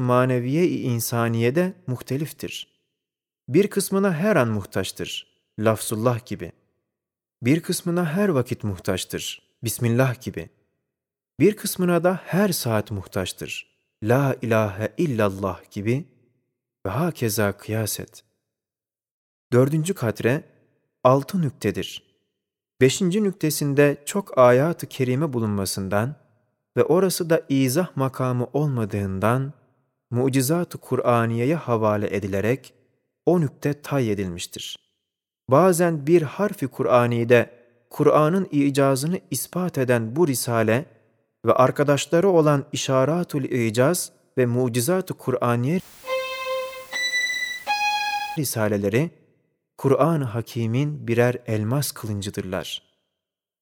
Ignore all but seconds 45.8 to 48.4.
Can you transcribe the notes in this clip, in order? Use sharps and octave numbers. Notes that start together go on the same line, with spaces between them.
C5
B6
G#5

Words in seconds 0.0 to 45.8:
maneviye-i insaniyede muhteliftir. Bir kısmına her an muhtaçtır, lafzullah gibi. Bir kısmına her vakit muhtaçtır, Bismillah gibi. Bir kısmına da her saat muhtaçtır, La ilahe illallah gibi ve hakeza kıyas et. Dördüncü katre, altı nüktedir. Beşinci nüktesinde çok ayat-ı kerime bulunmasından, ve orası da izah makamı olmadığından mucizat-ı Kur'aniye'ye havale edilerek o nükte tay edilmiştir. Bazen bir harfi Kur'ani'de Kur'an'ın icazını ispat eden bu risale ve arkadaşları olan İşaratul İcaz ve Mucizat-ı Kur'aniye